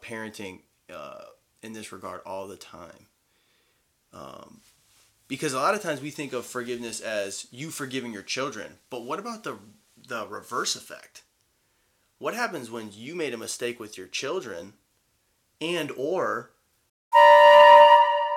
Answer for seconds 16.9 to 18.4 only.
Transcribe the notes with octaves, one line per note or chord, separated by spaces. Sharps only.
D5 A#5 B5